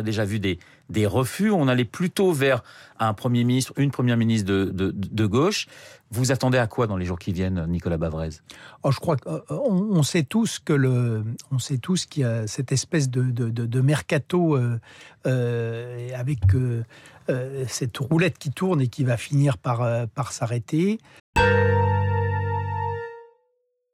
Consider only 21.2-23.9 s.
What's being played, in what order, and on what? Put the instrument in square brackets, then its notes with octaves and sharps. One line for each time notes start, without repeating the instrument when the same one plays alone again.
[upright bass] G2 D3 [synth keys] A#4 A5 A#5 [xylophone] B4 G6 E7